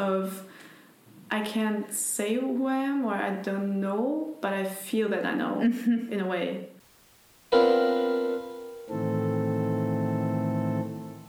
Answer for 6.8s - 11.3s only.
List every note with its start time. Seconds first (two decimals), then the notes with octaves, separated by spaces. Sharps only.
7.52 B3 C4 D4 F4 A#4 B4
8.90 A2 D#3 E3 A3 C4 A4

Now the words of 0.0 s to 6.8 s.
of I can't say who I am or I don't know, but I feel that I know mm-hmm. in a way.